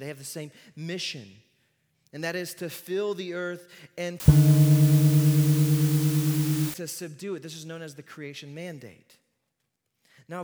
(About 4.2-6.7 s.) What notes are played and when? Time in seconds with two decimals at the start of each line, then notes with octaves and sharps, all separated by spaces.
4.28 D3 D#3